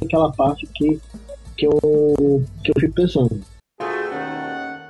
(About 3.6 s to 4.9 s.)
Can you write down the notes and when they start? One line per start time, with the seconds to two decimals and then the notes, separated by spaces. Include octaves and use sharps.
3.80 G2 B2 A3 F4 F#4 G#4
4.12 D#2 D#3 C#4 F#5